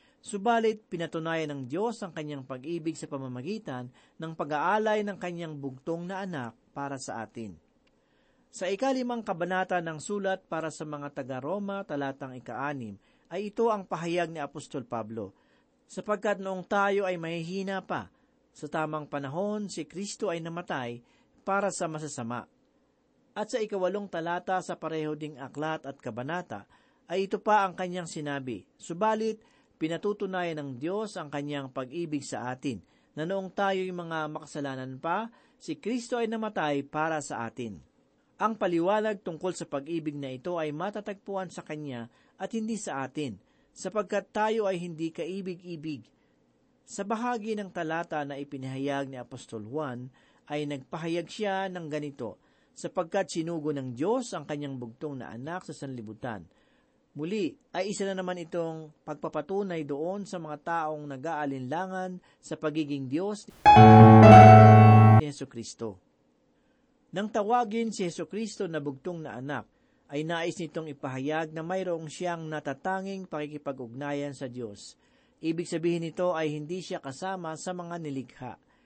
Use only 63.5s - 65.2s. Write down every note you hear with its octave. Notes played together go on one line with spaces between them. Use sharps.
G#5
A2 F#5
A2
G#3 E5
F#5
E5